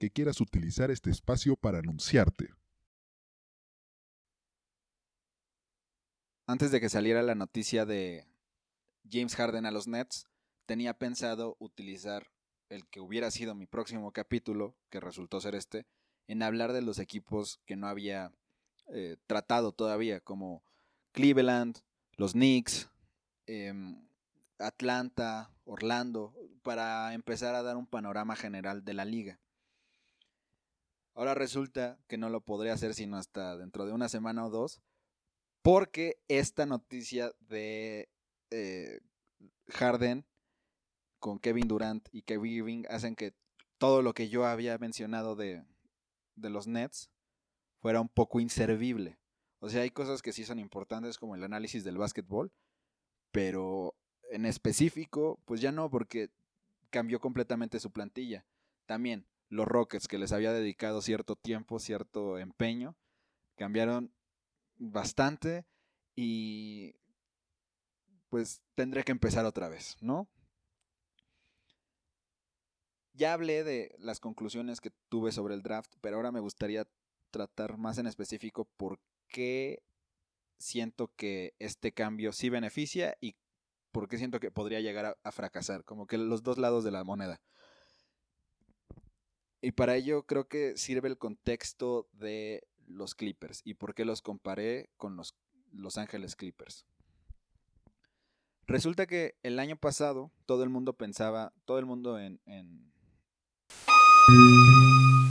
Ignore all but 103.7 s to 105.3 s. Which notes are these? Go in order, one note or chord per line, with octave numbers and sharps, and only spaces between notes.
D#6
B2
C3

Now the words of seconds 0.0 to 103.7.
que quieras utilizar este espacio para anunciarte. Antes de que saliera la noticia de James Harden a los Nets, tenía pensado utilizar el que hubiera sido mi próximo capítulo, que resultó ser este, en hablar de los equipos que no había eh, tratado todavía, como Cleveland, los Knicks, Em, Atlanta, Orlando, para empezar a dar un panorama general de la liga. Ahora resulta que no lo podré hacer sino hasta dentro de una semana o dos, porque esta noticia de eh, Harden con Kevin Durant y Kevin Irving hacen que todo lo que yo había mencionado de, de los Nets fuera un poco inservible. O sea, hay cosas que sí son importantes como el análisis del básquetbol, pero en específico, pues ya no, porque cambió completamente su plantilla. También los Rockets, que les había dedicado cierto tiempo, cierto empeño, cambiaron bastante y pues tendré que empezar otra vez, ¿no? Ya hablé de las conclusiones que tuve sobre el draft, pero ahora me gustaría tratar más en específico por qué siento que este cambio sí beneficia y porque siento que podría llegar a, fracasar, como que los dos lados de la moneda. Y para ello creo que sirve el contexto de los Clippers y por qué los comparé con los Los Ángeles Clippers. Resulta que el año pasado todo el mundo pensaba, todo el mundo en, en,